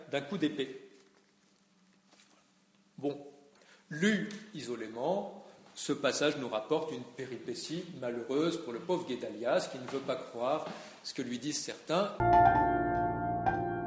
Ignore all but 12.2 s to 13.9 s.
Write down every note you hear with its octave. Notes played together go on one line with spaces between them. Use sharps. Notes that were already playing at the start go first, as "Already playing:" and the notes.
Already playing: A#1 A#2 F5 A5
A5
G5
A5
G5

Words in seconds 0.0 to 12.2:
d'un coup d'épée. Bon, lu isolément, ce passage nous rapporte une péripétie malheureuse pour le pauvre Guédalias qui ne veut pas croire ce que lui disent certains